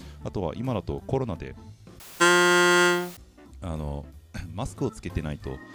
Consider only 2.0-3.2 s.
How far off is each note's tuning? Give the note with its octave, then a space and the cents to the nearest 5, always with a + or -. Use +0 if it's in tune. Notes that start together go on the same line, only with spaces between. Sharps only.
F3 +20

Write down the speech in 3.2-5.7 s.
あのマスクをつけてないと